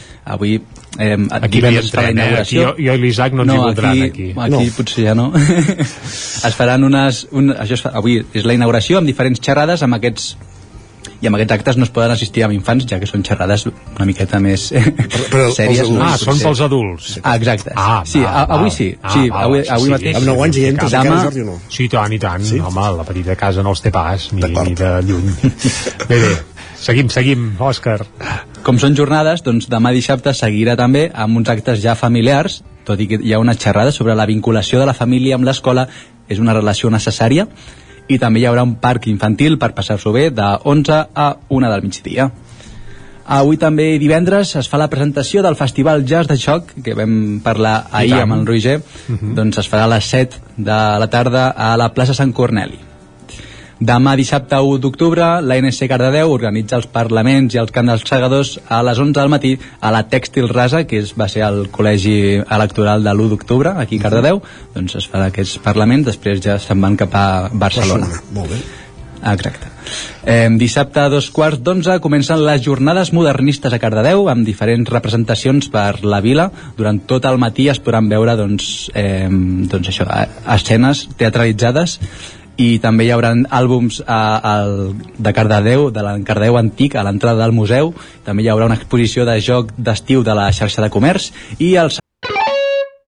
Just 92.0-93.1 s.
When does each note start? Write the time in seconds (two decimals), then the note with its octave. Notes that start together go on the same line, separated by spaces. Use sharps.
92.24 B4
92.30 G#4
92.36 G5
92.42 A5
92.47 C#5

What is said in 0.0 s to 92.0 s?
Avui eh, Aquí divendres farà entrem, eh? Aquí jo, jo i l'Isaac no ens hi voldran, aquí. Aquí, aquí potser ja no. es faran unes... Un, això es fa, avui és la inauguració amb diferents xerrades amb aquests i amb aquests actes no es poden assistir amb infants ja que són xerrades una miqueta més però sèries els adults. no? Ah, són pels adults. Ah, exacte. Ah, sí, val, a, avui sí. Ah, sí, val, avui, sí, avui sí, mateix. Amb 9 anys hi entres Demà- encara, Jordi, o no? Sí, i tant, i tant. Sí? Home, la petita casa no els té pas, ni, ni de lluny. bé, bé, seguim, seguim, Òscar. Com són jornades, doncs demà dissabte seguirà també amb uns actes ja familiars, tot i que hi ha una xerrada sobre la vinculació de la família amb l'escola, és una relació necessària, i també hi haurà un parc infantil per passar-s'ho bé de 11 a 1 del migdia. Avui també divendres es fa la presentació del Festival Jazz de Xoc, que vam parlar ahir amb el Roger, doncs es farà a les 7 de la tarda a la plaça Sant Corneli. Demà dissabte 1 d'octubre, l'ANC Cardedeu organitza els parlaments i els cants dels segadors a les 11 del matí a la Tèxtil Rasa, que és, va ser el col·legi electoral de l'1 d'octubre, aquí a Cardedeu, doncs es farà aquests parlaments, després ja se'n van cap a Barcelona. Molt bé. Exacte. Eh, dissabte a dos quarts d'onze comencen les jornades modernistes a Cardedeu amb diferents representacions per la vila. Durant tot el matí es podran veure doncs, eh, doncs això, eh, escenes teatralitzades i també hi haurà àlbums a, al, de Cardedeu, de l'Encardeu antic a l'entrada del museu, també hi haurà una exposició de joc d'estiu de la xarxa de comerç i els